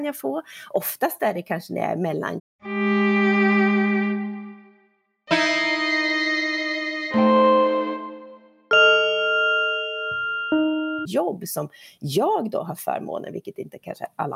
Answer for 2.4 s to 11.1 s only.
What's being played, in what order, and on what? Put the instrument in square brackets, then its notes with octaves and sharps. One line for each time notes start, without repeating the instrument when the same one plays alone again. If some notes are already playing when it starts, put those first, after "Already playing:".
[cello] G#3 G4
[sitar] D#4 E4 [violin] D#5 C7
[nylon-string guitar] A3 D#4 G5 [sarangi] C5
[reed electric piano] A4 D#5 [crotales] F6 F7
[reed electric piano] D#4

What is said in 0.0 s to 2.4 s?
jag få? Oftast är det kanske när jag är mellan